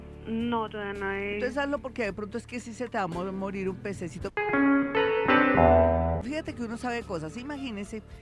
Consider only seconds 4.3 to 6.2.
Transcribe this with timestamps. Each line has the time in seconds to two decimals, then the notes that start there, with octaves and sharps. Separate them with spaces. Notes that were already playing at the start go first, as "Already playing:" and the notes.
4.37 G#4
4.53 C#4
4.95 A4 B4 A#5
5.28 C4 D4 G4 B4 C#5 A5
5.57 E2